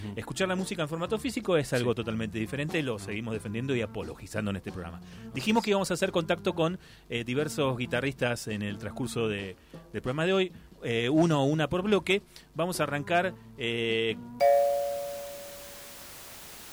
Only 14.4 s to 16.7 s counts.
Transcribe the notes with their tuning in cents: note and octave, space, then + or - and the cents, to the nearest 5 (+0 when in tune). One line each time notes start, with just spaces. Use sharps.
C#5 +45 F5 +0